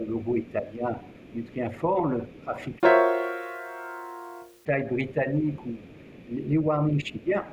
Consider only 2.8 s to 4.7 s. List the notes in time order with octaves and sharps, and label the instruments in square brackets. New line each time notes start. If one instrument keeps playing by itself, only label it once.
[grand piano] F4 F#4 A#4 C5 C#5 E5